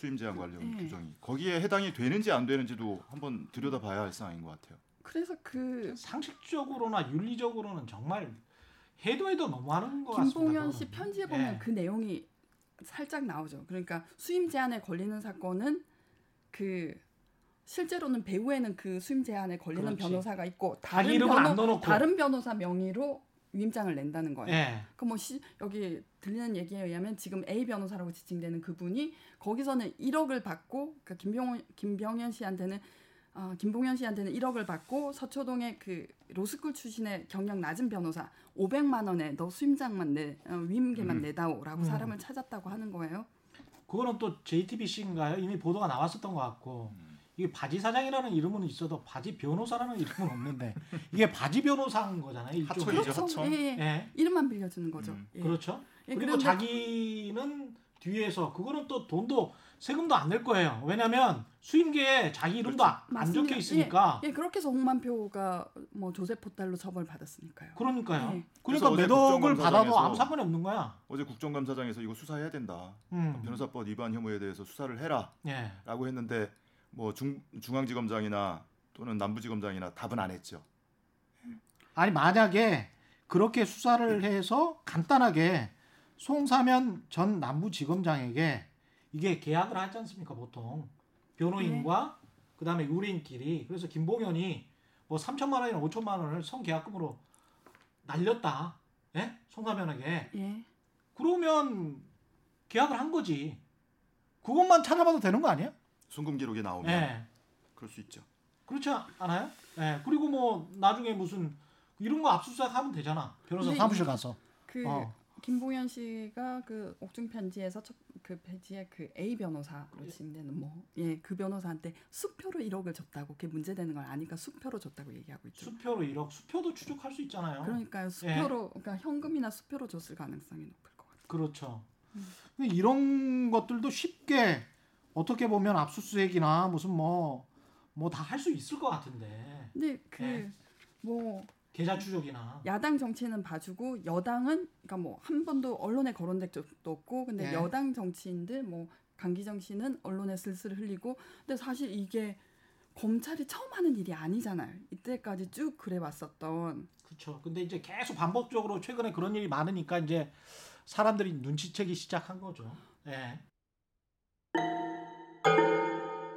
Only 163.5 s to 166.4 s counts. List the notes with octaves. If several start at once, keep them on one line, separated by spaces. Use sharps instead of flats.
E4 F5
A4 C5 C#5 G5 D#6
E4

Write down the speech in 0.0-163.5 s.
수임 제한 관련 네. 규정이. 거기에 해당이 되는지 안 되는지도 한번 들여다봐야 할 사항인 것 같아요. 그래서 그 상식적으로나 윤리적으로는 정말 해도 해도 너무하는 것 같습니다. 김봉현 씨. 편지에 보면 예. 그 내용이 살짝 나오죠. 그러니까 수임 제한에 걸리는 사건은 그 실제로는 배후에는 그 수임 제한에 걸리는 그렇지. 변호사가 있고 다른 변호. 다른 변호사 명의로 위임장을 낸다는 거예요. 예. 그뭐 여기 들리는 얘기에 의하면 지금 A 변호사라고 지칭되는 그분이 거기서는 1억을 받고 그러니까 김병 김병현 씨한테는 어, 김봉현 씨한테는 1억을 받고 서초동의 그 로스쿨 출신의 경력 낮은 변호사 500만 원에 너 수임장만 내 어, 위임계만 음. 내다오라고 음. 사람을 찾았다고 하는 거예요. 그거는 또 JTBC인가요? 이미 보도가 나왔었던 것 같고 이게 바지 사장이라는 이름은 있어도 바지 변호사라는 이름은 없는데 이게 바지 변호사인 거잖아요. 하청이죠. 하청. 예, 예. 예. 이름만 빌려주는 거죠. 음. 예. 그렇죠. 예, 그리고 자기는 뒤에서 그거는 또 돈도 세금도 안 낼 거예요. 왜냐하면 수임계에 자기 이름도 안 맞습니다. 적혀 있으니까. 예, 예, 그렇게 해서 홍만표가 뭐 조세 포탈로 처벌 받았으니까요. 그러니억요 예. 그러니까 국정감사장에서- 받아도 아무 상관이 없는 거야. 어제 국정감사장에서 이거 수사해야 된다. 음. 변호사법 위반 혐의에 대해서 수사를 해라라고 예. 했는데 뭐 중, 중앙지검장이나 또는 남부지검장이나 답은 안 했죠. 아니 만약에 그렇게 수사를 해서 간단하게 송사면 전 남부지검장에게 이게 계약을 하지 않습니까 보통? 변호인과 그다음에 의뢰인끼리. 그래서 김봉현이 뭐 3천만 원이나 5천만 원을 성계약금으로 날렸다. 예? 송사면에게. 예. 그러면 계약을 한 거지. 그것만 찾아봐도 되는 거 아니야? 순금 기록에 나오면 예. 그럴 수 있죠. 그렇지 않아요? 예. 그리고 뭐 나중에 무슨 이런 거 압수수색 하면 되잖아. 변호사 사무실 가서. 그 어. 김봉현 씨가 그 옥중 편지에서 첫, 그 페이지에 그 A 변호사로 지칭되는 뭐 예 그 변호사한테 수표로 1억을 줬다고 그게 문제되는 걸 아니까 수표로 줬다고 얘기하고 있죠. 수표로 1억 수표도 추적할 수 있잖아요. 그러니까요 수표로 그러니까 현금이나 수표로 줬을 가능성이 높을 것 같아요. 그렇죠. 근데 이런 것들도 쉽게 어떻게 보면 압수수색이나 무슨 뭐 뭐 다 할 수 있을 것 같은데 근데 그 예. 뭐 계좌 추적이나 야당 정치는 봐주고 여당은 그러니까 뭐 한 번도 언론에 거론된 적도 없고 근데 예. 여당 정치인들 뭐 강기정 씨는 언론에 슬슬 흘리고 근데 사실 이게 검찰이 처음 하는 일이 아니잖아요. 이때까지 쭉 그래 왔었던 그렇죠. 근데 이제 계속 반복적으로 최근에 그런 일이 많으니까 이제 사람들이 눈치채기 시작한 거죠. 예.